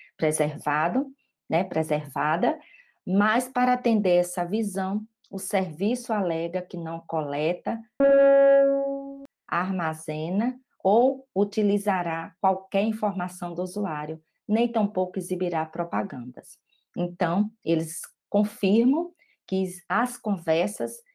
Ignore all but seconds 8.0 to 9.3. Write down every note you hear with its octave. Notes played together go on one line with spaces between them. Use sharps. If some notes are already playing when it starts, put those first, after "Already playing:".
Already playing: C#4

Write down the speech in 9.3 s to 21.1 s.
armazena ou utilizará qualquer informação do usuário, nem tampouco exibirá propagandas. Então, eles confirmam que as conversas